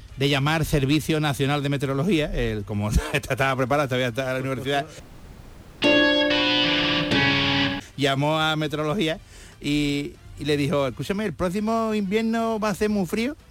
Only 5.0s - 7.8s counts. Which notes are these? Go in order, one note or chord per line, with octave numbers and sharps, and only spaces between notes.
F3 D4 C#5
F#4 B4
D3 E3
G2 C#3 C#4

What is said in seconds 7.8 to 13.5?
llamó a Meteorología y, y le dijo, escúchame, el próximo invierno va a ser muy frío.